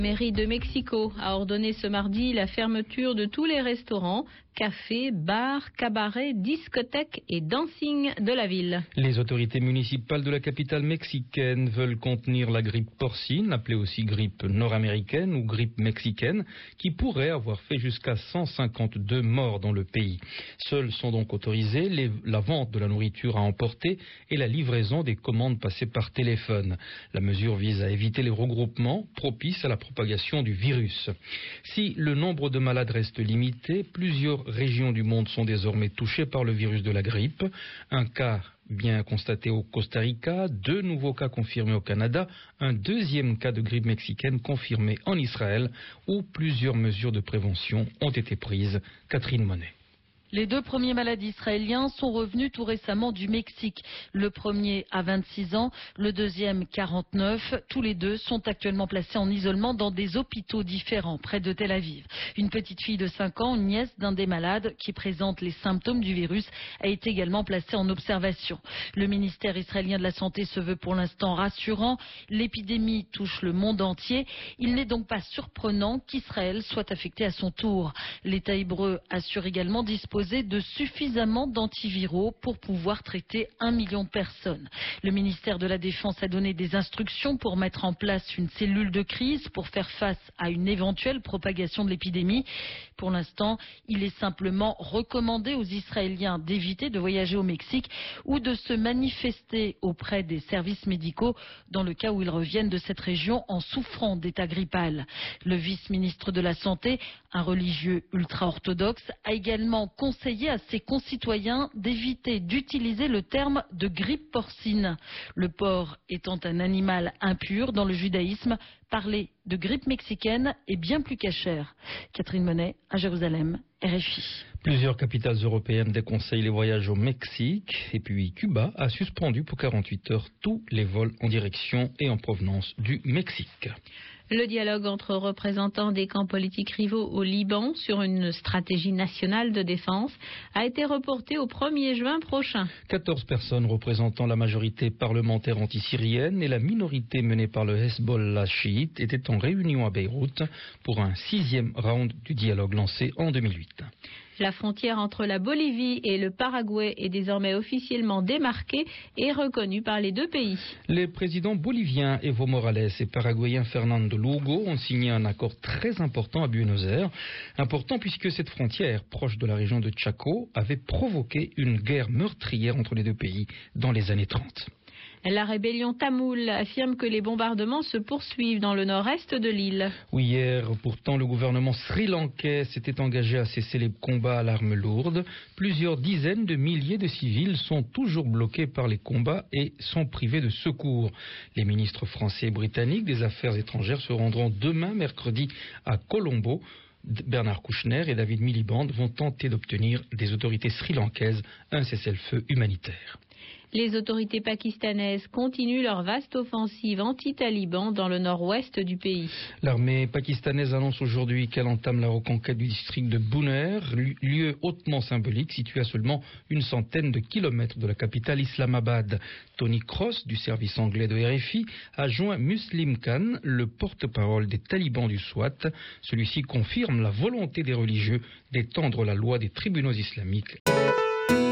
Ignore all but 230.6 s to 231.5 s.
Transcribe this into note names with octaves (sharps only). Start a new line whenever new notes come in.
C#3 A3 C#4 B4
A4
B4
A4
B2 B3 E4 B4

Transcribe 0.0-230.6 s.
mairie de Mexico a ordonné ce mardi la fermeture de tous les restaurants, cafés, bars, cabarets, discothèques et dancing de la ville. Les autorités municipales de la capitale mexicaine veulent contenir la grippe porcine, appelée aussi grippe nord-américaine ou grippe mexicaine, qui pourrait avoir fait jusqu'à 152 morts dans le pays. Seuls sont donc autorisés la vente de la nourriture à emporter et la livraison des commandes passées par téléphone. La mesure vise à éviter les regroupements propices à la propagation du virus. Si le nombre de malades reste limité, plusieurs régions du monde sont désormais touchées par le virus de la grippe. Un cas bien constaté au Costa Rica, deux nouveaux cas confirmés au Canada, un deuxième cas de grippe mexicaine confirmé en Israël, où plusieurs mesures de prévention ont été prises. Catherine Monet. Les deux premiers malades israéliens sont revenus tout récemment du Mexique. Le premier a 26 ans, le deuxième 49. Tous les deux sont actuellement placés en isolement dans des hôpitaux différents près de Tel Aviv. Une petite fille de 5 ans, nièce d'un des malades qui présente les symptômes du virus, a été également placée en observation. Le ministère israélien de la Santé se veut pour l'instant rassurant. L'épidémie touche le monde entier. Il n'est donc pas surprenant qu'Israël soit affecté à son tour. L'État hébreu assure également disposer de suffisamment d'antiviraux pour pouvoir traiter un million de personnes. Le ministère de la Défense a donné des instructions pour mettre en place une cellule de crise pour faire face à une éventuelle propagation de l'épidémie. Pour l'instant, il est simplement recommandé aux Israéliens d'éviter de voyager au Mexique ou de se manifester auprès des services médicaux dans le cas où ils reviennent de cette région en souffrant d'état grippal. Le vice-ministre de la Santé, un religieux ultra-orthodoxe, a également conseillé à ses concitoyens d'éviter d'utiliser le terme de grippe porcine. Le porc étant un animal impur dans le judaïsme, parler de grippe mexicaine est bien plus cachère. Catherine Monet, à Jérusalem, RFI. Plusieurs capitales européennes déconseillent les voyages au Mexique et puis Cuba a suspendu pour 48 heures tous les vols en direction et en provenance du Mexique. Le dialogue entre représentants des camps politiques rivaux au Liban sur une stratégie nationale de défense a été reporté au 1er juin prochain. 14 personnes représentant la majorité parlementaire anti-syrienne et la minorité menée par le Hezbollah chiite étaient en réunion à Beyrouth pour un sixième round du dialogue lancé en 2008. La frontière entre la Bolivie et le Paraguay est désormais officiellement démarquée et reconnue par les deux pays. Les présidents boliviens Evo Morales et paraguayen Fernando Lugo ont signé un accord très important à Buenos Aires. Important puisque cette frontière, proche de la région de Chaco, avait provoqué une guerre meurtrière entre les deux pays dans les années 30. La rébellion tamoule affirme que les bombardements se poursuivent dans le nord-est de l'île. Oui, hier, pourtant, le gouvernement sri-lankais s'était engagé à cesser les combats à l'arme lourde. Plusieurs dizaines de milliers de civils sont toujours bloqués par les combats et sont privés de secours. Les ministres français et britanniques des Affaires étrangères se rendront demain, mercredi, à Colombo. Bernard Kouchner et David Miliband vont tenter d'obtenir des autorités sri-lankaises un cessez-le-feu humanitaire. Les autorités pakistanaises continuent leur vaste offensive anti-taliban dans le nord-ouest du pays. L'armée pakistanaise annonce aujourd'hui qu'elle entame la reconquête du district de Buner, lieu hautement symbolique situé à seulement une centaine de kilomètres de la capitale Islamabad. Tony Cross, du service anglais de RFI, a joint Muslim Khan, le porte-parole des talibans du SWAT. Celui-ci confirme la volonté des religieux d'étendre la loi des tribunaux islamiques